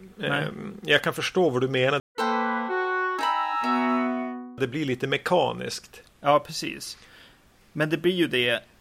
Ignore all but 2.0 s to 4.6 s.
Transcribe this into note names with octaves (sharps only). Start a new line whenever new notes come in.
A#3 A4 B4 C5 G5
F#4
D#4 G5 G#5 A#5 B5 E6
B3 F#4 E5